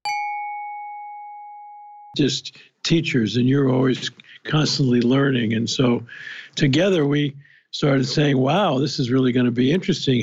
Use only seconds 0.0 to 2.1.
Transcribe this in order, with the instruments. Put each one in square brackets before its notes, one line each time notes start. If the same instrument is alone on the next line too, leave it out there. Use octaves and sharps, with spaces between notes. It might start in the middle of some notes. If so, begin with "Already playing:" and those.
[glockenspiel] G#5 C#7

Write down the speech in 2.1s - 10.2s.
just teachers, and you're always constantly learning. And so together we started saying, wow, this is really going to be interesting.